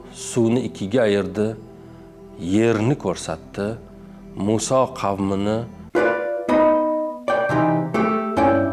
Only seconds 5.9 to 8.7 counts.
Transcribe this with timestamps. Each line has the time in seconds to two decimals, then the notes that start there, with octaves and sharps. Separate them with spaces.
5.95 F4 B4 D5 F5
6.49 B3 D#4 D#5 B5
7.28 D5 G5
7.49 C3 E3 D#4 G4
7.94 A3 G4 A4
8.37 G2 C#4 E4 D5 G5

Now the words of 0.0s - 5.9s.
suvni ikkiga ayirdi yerni ko'rsatdi. Muso qavmini